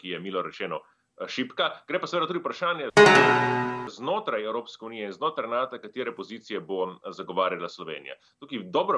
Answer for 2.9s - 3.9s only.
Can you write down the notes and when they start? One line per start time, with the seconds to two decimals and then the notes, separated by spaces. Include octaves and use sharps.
2.97 G#3
3.06 F#3
3.15 B2